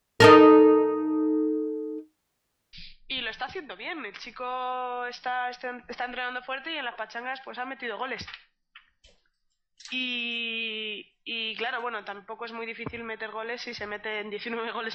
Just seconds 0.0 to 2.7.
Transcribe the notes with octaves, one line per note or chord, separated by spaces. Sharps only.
D#4 A4 A#4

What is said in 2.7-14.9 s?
Y lo está haciendo bien. El chico está, está, entrenando fuerte y en las pachangas pues ha metido goles. Y, y claro, bueno, tampoco es muy difícil meter goles si se meten 19 goles